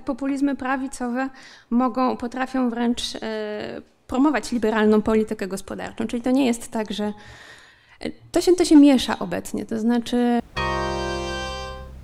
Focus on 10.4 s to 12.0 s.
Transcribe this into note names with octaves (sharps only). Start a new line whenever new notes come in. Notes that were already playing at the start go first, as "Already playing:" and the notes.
C2 G3 F4 G4 A#4 C5 D#5 C#6